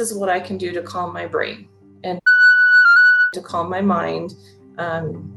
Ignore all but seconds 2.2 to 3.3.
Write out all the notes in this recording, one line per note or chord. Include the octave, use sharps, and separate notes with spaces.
F#6
F6
F#6